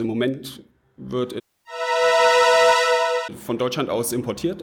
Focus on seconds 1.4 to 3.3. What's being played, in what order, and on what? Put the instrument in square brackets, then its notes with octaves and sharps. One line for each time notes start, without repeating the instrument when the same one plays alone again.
[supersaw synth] B4 E5 A#5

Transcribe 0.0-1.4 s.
im Moment wird